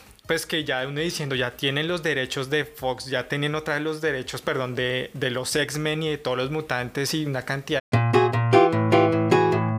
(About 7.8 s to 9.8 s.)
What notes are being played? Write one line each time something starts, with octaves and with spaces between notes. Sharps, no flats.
A#2
A#2 F#4 G#4
A#2
E3 F4 G4
A2
E3 F4 G4
A2
E3 F#4 G#4
A2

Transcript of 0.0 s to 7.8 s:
pues que ya uno diciendo, ya tienen los derechos de Fox, ya tienen otra vez los derechos, perdón, de, de los X-Men y de todos los mutantes y una cantidad